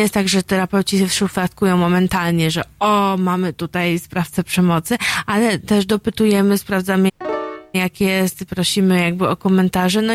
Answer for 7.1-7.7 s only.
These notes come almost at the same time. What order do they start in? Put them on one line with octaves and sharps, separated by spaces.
F#4 D#4 A4 D5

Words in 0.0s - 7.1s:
jest tak, że terapeuci szufladkują momentalnie, że o, mamy tutaj sprawcę przemocy, ale też dopytujemy, sprawdzamy